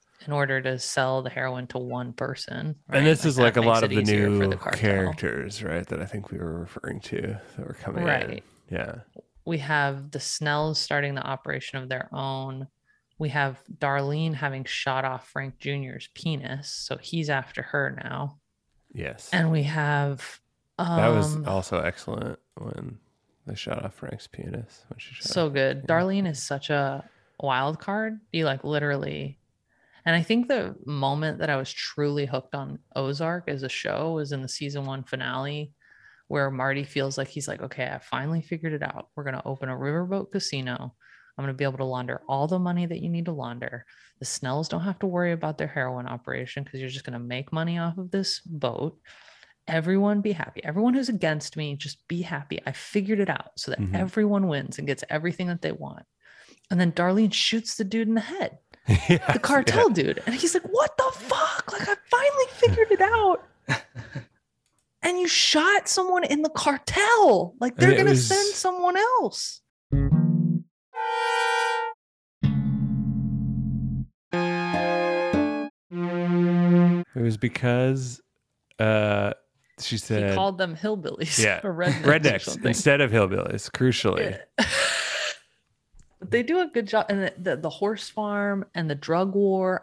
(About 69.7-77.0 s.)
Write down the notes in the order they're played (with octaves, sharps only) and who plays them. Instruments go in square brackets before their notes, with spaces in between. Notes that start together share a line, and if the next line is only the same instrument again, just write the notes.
[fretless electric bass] G#1 C#3
D#3 F3 A#3
[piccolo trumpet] A#4 [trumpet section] B4 G5 [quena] A5
[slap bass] F1 C#3 G#3 A3
[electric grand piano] F3 [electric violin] G#5
[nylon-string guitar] D#4 F4 [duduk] C5
[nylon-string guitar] A3 D4
[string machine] F3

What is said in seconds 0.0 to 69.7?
in order to sell the heroin to one person. Right? And this like is like a lot of the new the characters, right? That I think we were referring to that were coming right. in. Yeah. We have the Snells starting the operation of their own. We have Darlene having shot off Frank Jr.'s penis. So he's after her now. Yes. And we have. Um, that was um, also excellent when they shot off Frank's penis when she shot. So good. Darlene is such a wild card. You like literally and I think the moment that I was truly hooked on Ozark as a show was in the season one finale, where Marty feels like he's like, okay, I finally figured it out. We're going to open a riverboat casino. I'm going to be able to launder all the money that you need to launder. The Snells don't have to worry about their heroin operation because you're just going to make money off of this boat. Everyone be happy. Everyone who's against me, just be happy. I figured it out so that mm-hmm. everyone wins and gets everything that they want. And then Darlene shoots the dude in the head the cartel yeah. dude. And he's like, What the fuck? Like, I finally figured it out. and you shot someone in the cartel. Like, they're going to send someone else.